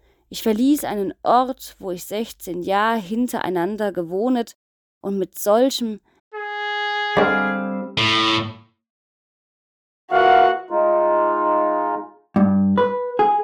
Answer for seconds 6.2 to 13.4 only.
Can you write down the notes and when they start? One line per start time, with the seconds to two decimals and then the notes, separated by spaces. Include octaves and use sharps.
6.34 G#4
7.17 D3 G3 G#3 C4 F5
7.98 A2
10.11 A#2 E3 F#4 F5 F#5
10.70 G#3 D#4 F4
12.36 G2
12.78 B4
13.19 G#4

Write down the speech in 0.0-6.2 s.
ich verließ einen Ort, wo ich sechzehn Jahre hintereinander gewohnet und mit solchem